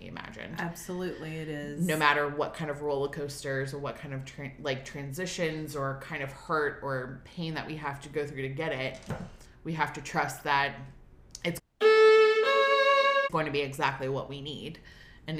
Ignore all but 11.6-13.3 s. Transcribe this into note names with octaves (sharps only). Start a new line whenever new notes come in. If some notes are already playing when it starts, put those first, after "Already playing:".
A4
C#5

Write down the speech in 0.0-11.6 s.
we imagined. Absolutely it is. No matter what kind of roller coasters or what kind of tra- like transitions or kind of hurt or pain that we have to go through to get it we have to trust that it's